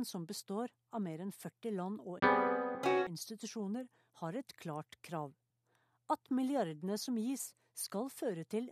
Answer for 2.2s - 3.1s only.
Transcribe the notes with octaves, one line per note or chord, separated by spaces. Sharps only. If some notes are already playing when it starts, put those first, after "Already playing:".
G3 B3 C4 G#4 B4
C#4 F#4